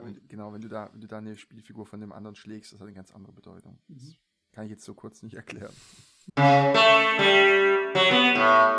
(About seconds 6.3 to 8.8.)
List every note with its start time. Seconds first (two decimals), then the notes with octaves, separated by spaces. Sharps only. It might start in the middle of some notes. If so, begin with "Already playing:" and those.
6.37 C#3
6.74 A3
7.19 G3
7.95 F#3
8.11 B3
8.35 A2